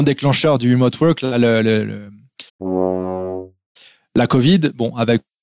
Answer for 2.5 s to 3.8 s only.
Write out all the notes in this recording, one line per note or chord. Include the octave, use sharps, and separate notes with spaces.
F#2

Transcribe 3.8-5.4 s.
la Covid. Bon, avec